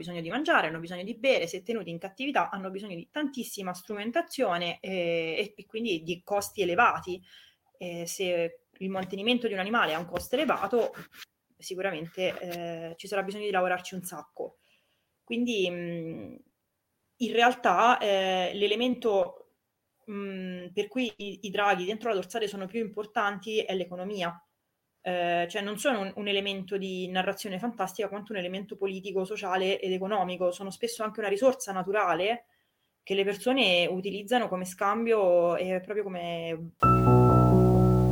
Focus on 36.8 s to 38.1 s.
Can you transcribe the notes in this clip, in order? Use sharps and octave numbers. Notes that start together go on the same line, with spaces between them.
B1 E6
B2
B1
F#3
B1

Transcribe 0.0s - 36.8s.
bisogno di mangiare, hanno bisogno di bere, se tenuti in cattività hanno bisogno di tantissima strumentazione eh, e, quindi di costi elevati. se il mantenimento di un animale ha un costo elevato, sicuramente eh, ci sarà bisogno di lavorarci un sacco. Quindi mh, in realtà eh, l'elemento mh, mm, per cui i, i, draghi dentro la dorsale sono più importanti è l'economia. Eh, cioè non sono un, un, elemento di narrazione fantastica quanto un elemento politico, sociale ed economico, sono spesso anche una risorsa naturale che le persone utilizzano come scambio e proprio come